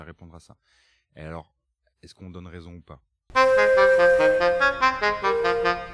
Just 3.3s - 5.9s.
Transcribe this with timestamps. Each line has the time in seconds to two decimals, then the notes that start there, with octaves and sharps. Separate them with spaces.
3.36 C4 C5
3.57 G#3
3.77 G3
3.98 F3
4.19 D#3
4.40 F3
4.61 C#4
4.82 C4
5.02 G#3
5.23 G3 A#4
5.44 F3
5.64 F3